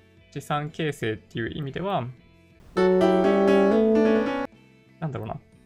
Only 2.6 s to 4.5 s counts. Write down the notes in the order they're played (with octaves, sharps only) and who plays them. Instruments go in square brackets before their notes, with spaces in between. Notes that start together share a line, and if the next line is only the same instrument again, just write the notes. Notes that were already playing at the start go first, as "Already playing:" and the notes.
[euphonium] F#3 [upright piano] F#4 A4
[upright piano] E4 G4
[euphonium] G3 [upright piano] C#4 E4
[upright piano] C#4
[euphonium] A3 [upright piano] B3
[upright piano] D4
C#4
B3
C#4